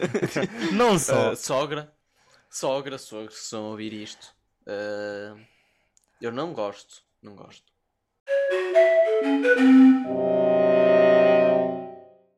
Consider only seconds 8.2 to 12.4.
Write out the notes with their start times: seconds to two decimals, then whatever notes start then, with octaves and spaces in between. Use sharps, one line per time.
8.28 C#5
8.50 F#4
8.74 E5
9.05 A4
9.23 C#4
9.42 B4
9.57 C4
10.06 G2 C3 F#3 D#5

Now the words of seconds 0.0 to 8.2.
não só. Ah, sogra, sogra, sogros que estão a ouvir isto. Ah, eu não gosto, não gosto.